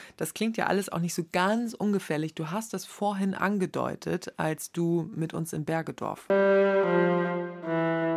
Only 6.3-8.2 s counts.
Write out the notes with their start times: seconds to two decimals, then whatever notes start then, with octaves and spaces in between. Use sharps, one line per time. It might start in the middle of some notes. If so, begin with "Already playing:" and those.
Already playing: G3
6.86 F3
7.64 E3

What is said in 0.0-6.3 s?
Das klingt ja alles auch nicht so ganz ungefährlich. Du hast das vorhin angedeutet, als du mit uns in Bergedorf